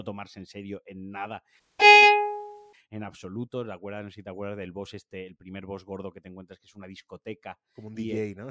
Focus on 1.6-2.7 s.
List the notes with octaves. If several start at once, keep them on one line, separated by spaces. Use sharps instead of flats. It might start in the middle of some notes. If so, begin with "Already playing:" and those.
G#4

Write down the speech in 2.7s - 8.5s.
en absoluto. ¿Te acuerdas? No sé si te acuerdas del boss este, el primer boss gordo que te encuentras, que es una discoteca. Como un DJ, ¿no?